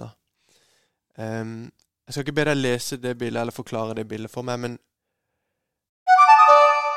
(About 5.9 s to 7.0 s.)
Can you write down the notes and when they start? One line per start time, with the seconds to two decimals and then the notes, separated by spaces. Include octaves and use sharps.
6.07 F#5
6.17 D6
6.28 A5
6.38 D#6
6.48 D5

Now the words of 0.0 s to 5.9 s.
da. Um, jeg skal ikke be deg lese det bildet eller forklare det bildet for meg, men